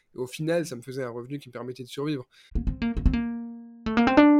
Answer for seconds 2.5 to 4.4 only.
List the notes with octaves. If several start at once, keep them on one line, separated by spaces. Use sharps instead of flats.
A#3
C4
A#3
A#3
C4
A#3
A3
A#3
C4
D4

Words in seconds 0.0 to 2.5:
Au final, ça me faisait un revenu qui me permettait de survivre.